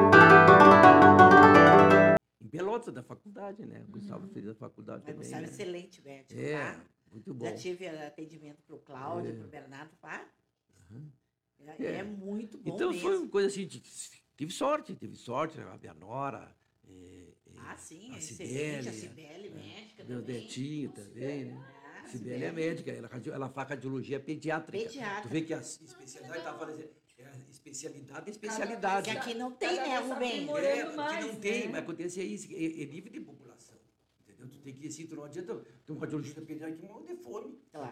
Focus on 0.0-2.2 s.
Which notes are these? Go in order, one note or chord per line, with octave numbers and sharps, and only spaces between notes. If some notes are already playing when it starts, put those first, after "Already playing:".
Already playing: G2 A3
E3 G4
A4
B3 G4
G3 F#4
D4
G2
E4
D3 F#4
G2 F#4
F#3 F#4
G4
G2
A4
E3 D5
F#5
G2
E5
G3 E5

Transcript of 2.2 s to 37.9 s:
em Pelotas, da faculdade, né? O Gustavo fez a faculdade Mas também. Gustavo é né? excelente médico, É, tá? muito bom. Já tive atendimento pro Cláudio, É. pro Bernardo, pá. É, é muito bom Então mesmo. foi uma coisa assim, de- tive sorte, tive sorte, a minha nora, é, é, Ah, sim, a é excelente. A Cibele, Cibele, médica meu também. netinho também, né? Ah, Cibele é médica, ela, ela faz radiologia pediátrica. Pediatra. Tu vê que a especialidade, tá falando assim, é especialidade é especialidade. Que aqui não tem, né, tá Rubem? É, porque mais, não tem, né? mas acontece é isso, é, é nível de população. entendeu? Tu tem que, assim, tu não adianta, tu um radiologista pediátrico que morre de fome, Claro.